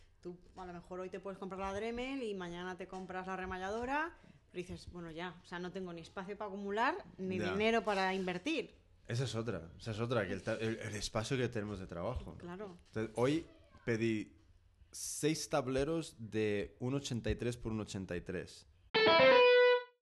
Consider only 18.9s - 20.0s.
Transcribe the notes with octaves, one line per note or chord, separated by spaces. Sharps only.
A4
E4
C4
B4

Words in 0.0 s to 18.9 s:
tú a lo mejor hoy te puedes comprar la Dremel y mañana te compras la remalladora, pero dices, bueno, ya, o sea, no tengo ni espacio para acumular, ni Ya. dinero para invertir. Esa es otra, esa es otra, que el, el- el espacio que tenemos de trabajo. Claro. Entonces, hoy pedí seis tableros de 1,83 por 1,83,